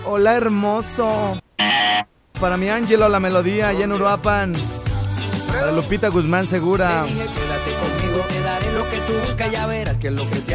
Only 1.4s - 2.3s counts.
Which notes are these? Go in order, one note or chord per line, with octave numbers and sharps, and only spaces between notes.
G#2
A#2
G#2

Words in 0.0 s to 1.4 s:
hola hermoso.